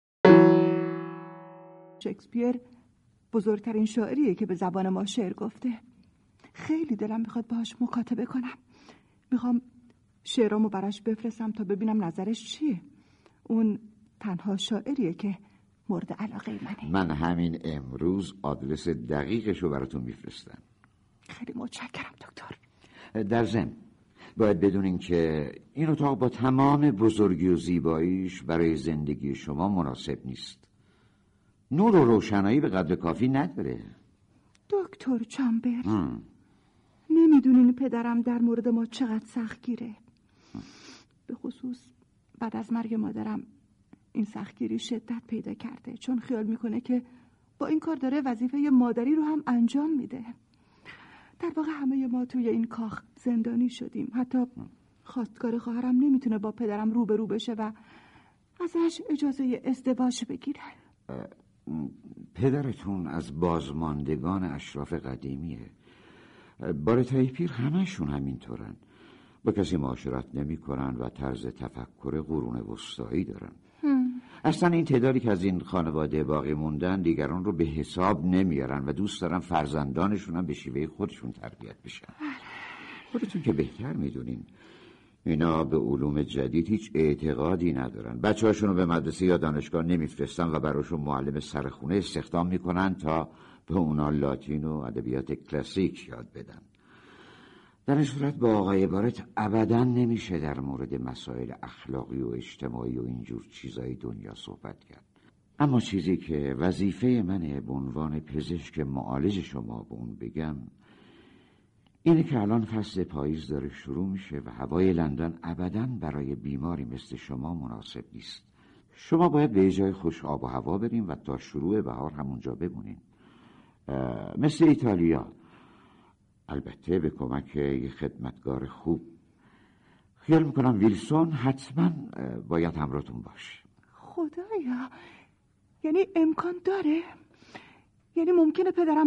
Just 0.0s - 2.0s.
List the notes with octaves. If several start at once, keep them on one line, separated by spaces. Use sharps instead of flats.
E3 F#3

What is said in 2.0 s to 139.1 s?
شکسپیر بزرگترین شاعریه که به زبان ما شعر گفته. خیلی دلم می‌خواد باهاش مکاتبه کنم. می‌خوام شعرامو براش بفرستم تا ببینم نظرش چیه. اون تنها شاعریه که مورد علاقه منه. من همین امروز آدرس دقیقش رو براتون میفرستم. خیلی متشکرم دکتر. در زم باید بدونین که این اتاق با تمام بزرگی و زیباییش برای زندگی شما مناسب نیست. نور و روشنایی به قدر کافی نداره. دکتر چامبر نمی‌دونین پدرم در مورد ما چقدر سختگیره. به خصوص بعد از مرگ مادرم این سختگیری شدت پیدا کرده چون خیال می‌کنه که با این کار داره وظیفه مادری رو هم انجام میده. در واقع همه ما توی این کاخ زندانی شدیم. حتی خواستگار خواهرم نمی‌تونه با پدرم روبرو بشه و ازش اجازه ازدواج بگیره. پدرتون از بازماندگان اشراف قدیمیه. بارتای پیر همشون همینطورن. با کسی معاشرت نمی‌کنن و طرز تفکر قرون وسطایی دارن. اصلا این تعدادی که از این خانواده باقی موندن دیگران رو به حساب نمیارن و دوست دارن فرزندانشون هم به شیوه خودشون تربیت بشن. خودتون که بهتر می‌دونین. اینا به علوم جدید هیچ اعتقادی ندارن. بچه هاشون رو به مدرسه یا دانشگاه نمیفرستن و براشون معلم سرخونه استخدام می‌کنن تا به اونا لاتین و ادبیات کلاسیک یاد بدن. در این صورت با آقای بارت ابدا نمیشه در مورد مسائل اخلاقی و اجتماعی و اینجور چیزای دنیا صحبت کرد. اما چیزی که وظیفه منه به عنوان پزشک معالج شما به اون بگم اینه که الان فصل پاییز داره شروع میشه و هوای لندن ابدا برای بیماری مثل شما مناسب نیست. شما باید به جای خوش آب و هوا بریم و تا شروع بهار همونجا بمونین. مثل ایتالیا. البته به کمک یه خدمتگار خوب. خیال می‌کنم ویلسون حتما باید همراهتون باشه. خدایا یعنی امکان داره؟ یعنی ممکنه پدرم